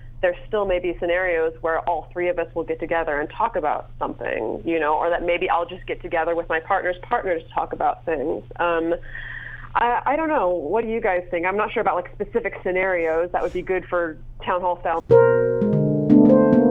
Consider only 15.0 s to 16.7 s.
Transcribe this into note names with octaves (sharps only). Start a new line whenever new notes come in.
B2 A#4 C5
G#3
D3
A3 B3 D4
A3 C5
A#3 B3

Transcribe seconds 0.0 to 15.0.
there still may be scenarios where all three of us will get together and talk about something, you know, or that maybe I'll just get together with my partner's partner to talk about things. Um, I, I don't know. What do you guys think? I'm not sure about like specific scenarios that would be good for town hall style